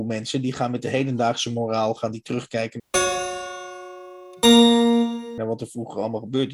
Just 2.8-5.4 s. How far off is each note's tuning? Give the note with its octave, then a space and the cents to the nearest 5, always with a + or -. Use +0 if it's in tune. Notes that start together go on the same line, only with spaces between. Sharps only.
F#4 -35 C#5 +10
A#3 +10 A#5 +0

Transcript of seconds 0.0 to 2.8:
mensen. Die gaan met de hedendaagse moraal gaan die terugkijken